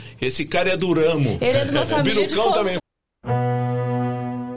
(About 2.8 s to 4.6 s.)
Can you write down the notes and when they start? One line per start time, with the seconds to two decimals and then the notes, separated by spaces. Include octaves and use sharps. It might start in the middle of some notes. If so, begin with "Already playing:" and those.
3.24 B2 B3